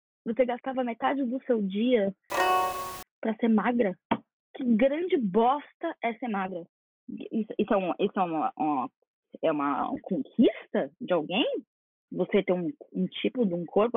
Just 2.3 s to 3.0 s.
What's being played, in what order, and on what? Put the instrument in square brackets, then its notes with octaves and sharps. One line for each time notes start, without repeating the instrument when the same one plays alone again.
[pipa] G3
A#3
F#3
F#4